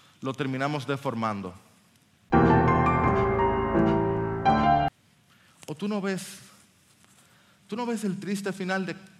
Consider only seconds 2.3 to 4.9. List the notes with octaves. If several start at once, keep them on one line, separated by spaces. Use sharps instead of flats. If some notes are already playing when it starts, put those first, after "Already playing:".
E1 E2 C3 E3 A#3 G5
A5
C6
D6
A1 A2 G3 C6
A#5
A2 E3 G3
D2 D3 A3 D4 G5
F5